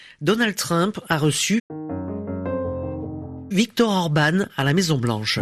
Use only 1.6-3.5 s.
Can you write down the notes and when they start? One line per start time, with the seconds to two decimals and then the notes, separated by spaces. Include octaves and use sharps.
1.70 D#3
1.89 F#2
2.08 G#3
2.27 F#2
2.45 F2 C5
2.64 F1
2.83 D#3
3.03 F1
3.21 F2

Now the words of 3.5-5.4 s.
Viktor Orban à la Maison Blanche.